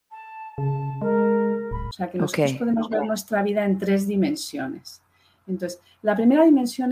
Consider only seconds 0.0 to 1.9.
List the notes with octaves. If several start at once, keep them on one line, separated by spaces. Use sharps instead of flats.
A5
C#3 A5
G#3 A#4
D1 B5